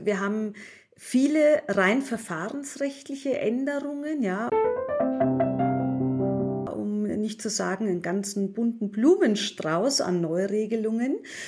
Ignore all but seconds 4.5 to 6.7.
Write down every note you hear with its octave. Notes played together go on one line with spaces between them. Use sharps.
A4
B4
C5
D5
C4 E5
C3 E5
G3 E5
C3 F5
C4
C3
G3
C3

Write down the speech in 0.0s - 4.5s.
wir haben viele rein verfahrensrechtliche Änderungen, ja,